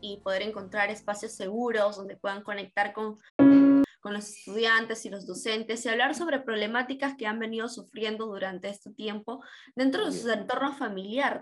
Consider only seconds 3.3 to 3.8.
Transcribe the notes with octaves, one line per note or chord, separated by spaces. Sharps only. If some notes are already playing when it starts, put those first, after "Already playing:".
C#3 C#4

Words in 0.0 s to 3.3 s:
y poder encontrar espacios seguros donde puedan conectar con,